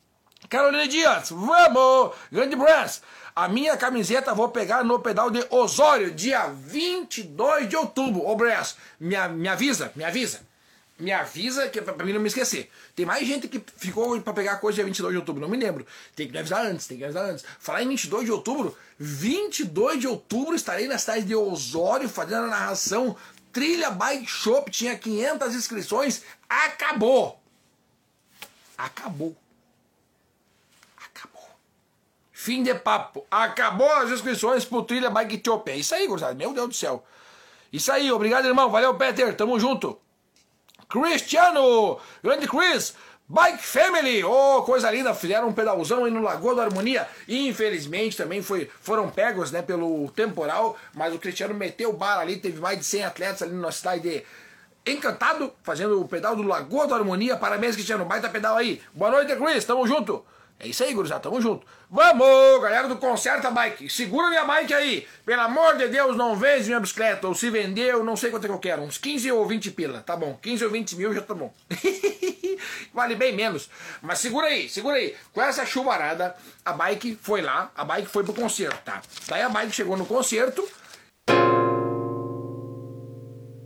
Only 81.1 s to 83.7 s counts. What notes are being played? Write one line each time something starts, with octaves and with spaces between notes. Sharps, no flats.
A#2 C#3 F#3 C4 F4 G#5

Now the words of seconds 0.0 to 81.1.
Carolina Dias, vamos! Grande Brass. A minha camiseta vou pegar no pedal de Osório, dia 22 de outubro. Ô, Brass, me, me avisa, me avisa me avisa que pra mim não me esquecer. Tem mais gente que ficou para pegar coisa dia 22 de outubro, não me lembro. Tem que me avisar antes, tem que me avisar antes. Falar em 22 de outubro, 22 de outubro estarei na cidade de Osório fazendo a narração Trilha Bike Shop, tinha 500 inscrições, acabou. Acabou. Acabou. Fim de papo. Acabou as inscrições pro Trilha Bike Shop. É isso aí, gurizada. Meu Deus do céu. Isso aí, obrigado, irmão. Valeu, Peter. Tamo junto. Cristiano, grande Chris, Bike Family, oh, coisa linda, fizeram um pedalzão aí no Lagoa da Harmonia. Infelizmente também foi, foram pegos né, pelo temporal, mas o Cristiano meteu o bar ali, teve mais de 100 atletas ali na cidade de Encantado, fazendo o pedal do Lagoa da Harmonia. Parabéns, Cristiano, baita pedal aí. Boa noite, Chris, tamo junto. É isso aí, gurizada, tamo junto. Vamos, galera do Conserta Bike, segura minha bike aí. Pelo amor de Deus, não vende minha bicicleta. Ou se vendeu, não sei quanto é que eu quero. Uns 15 ou 20 pila, tá bom. 15 ou 20 mil já tá bom. vale bem menos. Mas segura aí, segura aí. Com essa chuvarada, a bike foi lá, a bike foi pro concerto, tá? Daí a bike chegou no concerto,